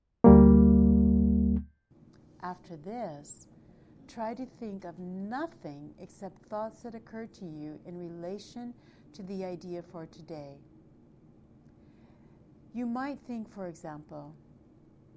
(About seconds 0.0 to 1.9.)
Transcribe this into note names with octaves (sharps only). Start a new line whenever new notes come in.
D2 G3 A#3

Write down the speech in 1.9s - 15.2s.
After this, try to think of nothing except thoughts that occur to you in relation to the idea for today. You might think, for example,